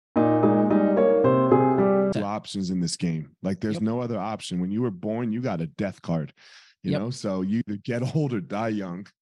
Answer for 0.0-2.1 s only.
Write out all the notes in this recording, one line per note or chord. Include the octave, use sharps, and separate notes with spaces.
A#2 D#4
G#3 D#4
G3 D#4
A#3 C#5
C3 C5
C3 G#4
G3 G4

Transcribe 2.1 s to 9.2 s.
two options in this game. Like there's Yep. no other option. When you were born, you got a death card. You Yep. know, so you either get old or die young.